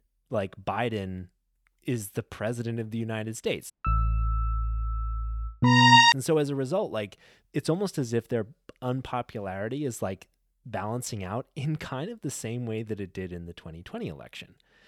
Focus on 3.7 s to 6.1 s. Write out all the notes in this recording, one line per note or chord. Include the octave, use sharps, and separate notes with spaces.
A1 E6
B2 B3 A#5 B5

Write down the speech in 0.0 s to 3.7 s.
like Biden is the president of the United States.